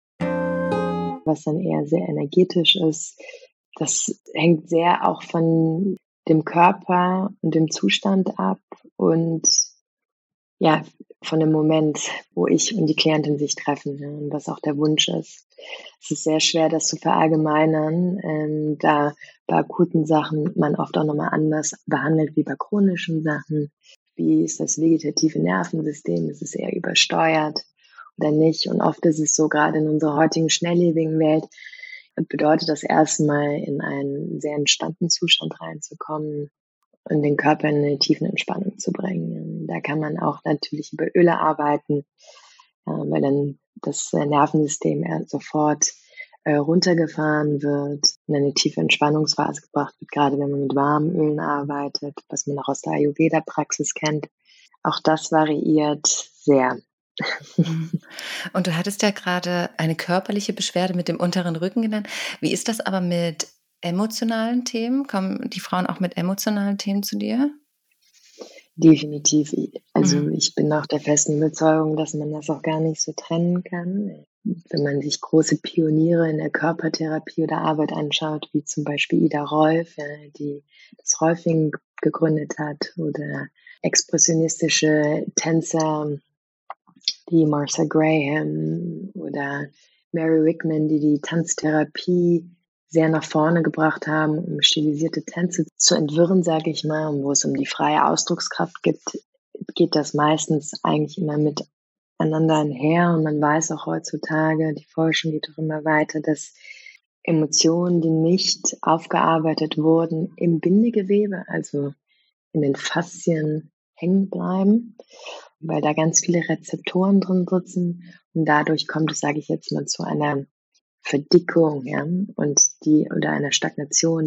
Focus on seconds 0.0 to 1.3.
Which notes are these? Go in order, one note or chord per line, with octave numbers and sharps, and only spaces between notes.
F2 D4 C5
G#4
C4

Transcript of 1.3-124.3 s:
was dann eher sehr energetisch ist. Das hängt sehr auch von dem Körper und dem Zustand ab und ja, von dem Moment, wo ich und die Klientin sich treffen ja, und was auch der Wunsch ist. Es ist sehr schwer, das zu verallgemeinern, ähm, da bei akuten Sachen man oft auch nochmal anders behandelt wie bei chronischen Sachen. Wie ist das vegetative Nervensystem? Ist es eher übersteuert oder nicht? Und oft ist es so, gerade in unserer heutigen schnelllebigen Welt, bedeutet das erstmal in einen sehr entspannten Zustand reinzukommen und den Körper in eine tiefen Entspannung zu bringen. Da kann man auch natürlich über Öle arbeiten, weil dann das Nervensystem sofort äh, runtergefahren wird, in eine tiefe Entspannungsphase gebracht wird, gerade wenn man mit warmen Ölen arbeitet, was man auch aus der Ayurveda-Praxis kennt. Auch das variiert sehr. Und du hattest ja gerade eine körperliche Beschwerde mit dem unteren Rücken genannt. Wie ist das aber mit emotionalen Themen? Kommen die Frauen auch mit emotionalen Themen zu dir? Definitiv. Also mhm. ich bin auch der festen Überzeugung, dass man das auch gar nicht so trennen kann. Wenn man sich große Pioniere in der Körpertherapie oder Arbeit anschaut, wie zum Beispiel Ida Rolf, die das Rolfing gegründet hat, oder expressionistische Tänzer die Martha Graham oder Mary Wickman, die die Tanztherapie sehr nach vorne gebracht haben, um stilisierte Tänze zu entwirren, sage ich mal, und wo es um die freie Ausdruckskraft gibt, geht das meistens eigentlich immer miteinander einher. Und man weiß auch heutzutage, die Forschung geht auch immer weiter, dass Emotionen, die nicht aufgearbeitet wurden, im Bindegewebe, also in den Faszien hängen bleiben weil da ganz viele Rezeptoren drin sitzen und dadurch kommt es, sage ich jetzt mal, zu einer Verdickung, ja, und die oder einer Stagnation.